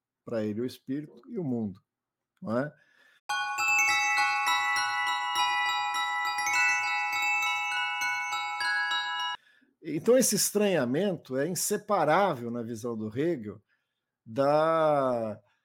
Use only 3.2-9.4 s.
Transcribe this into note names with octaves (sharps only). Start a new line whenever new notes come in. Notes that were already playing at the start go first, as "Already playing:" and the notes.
G#5 C#6 F#6
G#5 E6 E7
E7
C#7
G#5 E6 B6
G#5 C#6 F#6
B5 E6 B6
B5 F#6 B6
B5 E6
G#5 B5 E6 B6
G#5 E6
B5 E6 B6
G#5 E6
B6
C#7
B5 F#6 E7
B6
G#5 E6
G#5 E6 C#7
E7
B5 E6 C#7
F#6
B5
B5 F#6 C#7
G#5 E6
B5 F#6 G#6
B5 E6
B5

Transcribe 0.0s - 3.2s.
para ele o espírito, e o mundo. Não é?